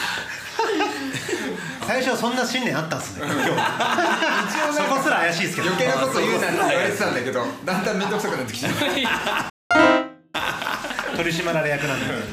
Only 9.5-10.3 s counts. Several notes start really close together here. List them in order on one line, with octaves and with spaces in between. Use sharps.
F5 D#4 E4 C4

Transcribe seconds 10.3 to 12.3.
取り締まられ役なんで。